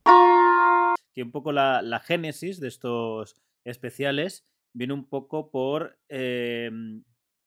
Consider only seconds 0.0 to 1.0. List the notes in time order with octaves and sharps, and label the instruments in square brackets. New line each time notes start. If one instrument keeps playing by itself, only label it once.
[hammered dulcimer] F4 A#5 C#6